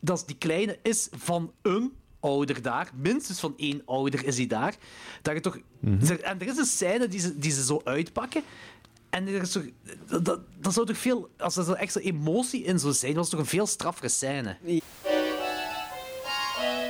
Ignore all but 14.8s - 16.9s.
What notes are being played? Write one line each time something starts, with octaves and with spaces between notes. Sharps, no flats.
D#4 F#4 G4 B4 C#5 D5
E5 F#5 G#5 A5 E6
C5
G#5 A#5 C6 C#6 F6
B3 D#5 E5 G#5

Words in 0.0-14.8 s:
dat die kleine is van een ouder daar, minstens van één ouder is hij daar, dat je toch... er- En er is een scène die ze, die ze zo uitpakken en er is toch, dat, dat, zou toch veel... Als er zo extra emotie in zou zijn, was het toch een veel straffere scène.